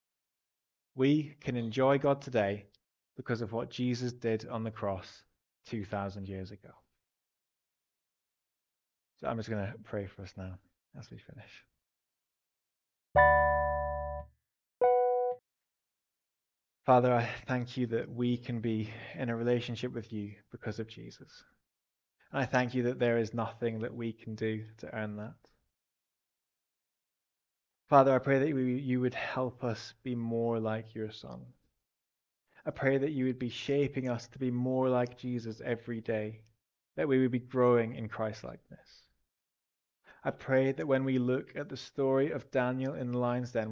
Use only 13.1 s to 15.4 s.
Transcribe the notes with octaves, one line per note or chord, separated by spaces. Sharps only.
D2 D5 F#5 B5 A6
B4 F#5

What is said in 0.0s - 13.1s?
We can enjoy God today because of what Jesus did on the cross 2,000 years ago. So I'm just going to pray for us now as we finish.